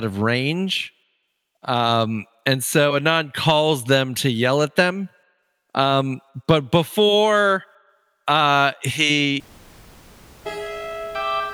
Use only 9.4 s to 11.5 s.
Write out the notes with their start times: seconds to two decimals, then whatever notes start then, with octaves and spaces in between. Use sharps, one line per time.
10.46 G#4 E5
11.15 E5 G5 D6